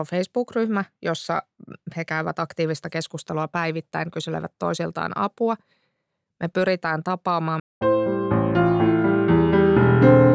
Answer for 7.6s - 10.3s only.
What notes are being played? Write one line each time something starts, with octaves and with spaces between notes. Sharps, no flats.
A2 C5
G3
A1
E3 F4
A2
G3
E2
G3
E1
D3 C4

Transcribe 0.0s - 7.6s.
on Facebook-ryhmä, jossa he käyvät aktiivista keskustelua päivittäin, kyselevät toisiltaan apua. Me pyritään tapaamaan